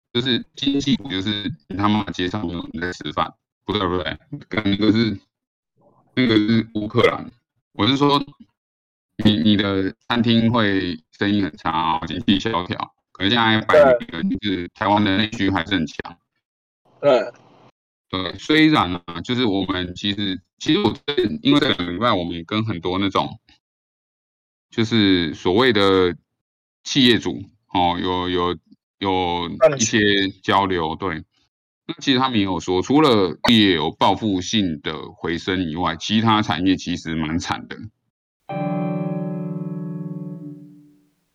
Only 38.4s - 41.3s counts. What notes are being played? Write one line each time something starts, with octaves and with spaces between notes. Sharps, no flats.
D3 E3 F#3 F#4 D5 G5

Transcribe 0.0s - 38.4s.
就是经济股，就是你他妈街上没有人在吃饭，不对不对，跟那个是那个是乌克兰，我是说你你的餐厅会生意很差哦，经济萧条，可是现在摆明了就是台湾的内需还是很强。对，对，虽然啊，就是我们其实其实我这因为这两个礼拜我们也跟很多那种就是所谓的企业主哦，有有有一些交流，对。那其实他们也有说，除了业有报复性的回升以外，其他产业其实蛮惨的。